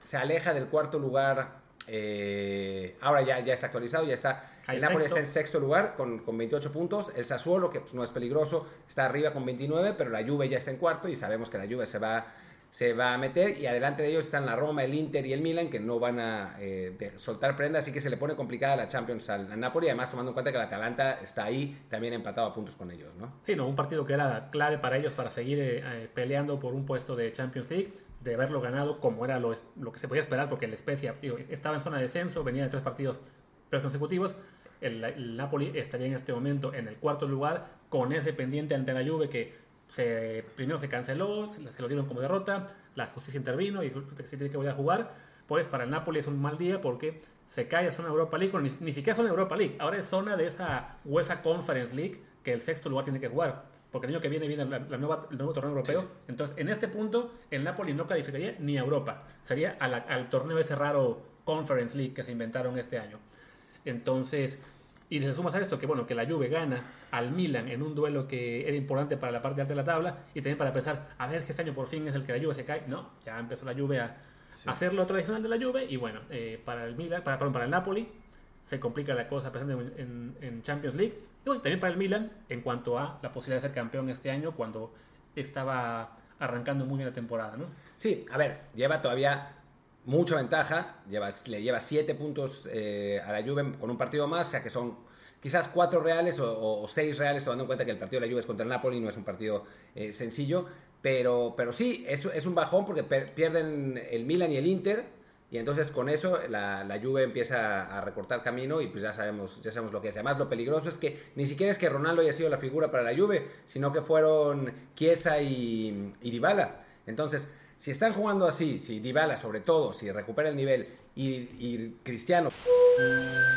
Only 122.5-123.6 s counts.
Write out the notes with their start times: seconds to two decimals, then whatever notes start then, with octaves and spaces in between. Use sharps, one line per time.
122.66 B4
122.97 C3 G6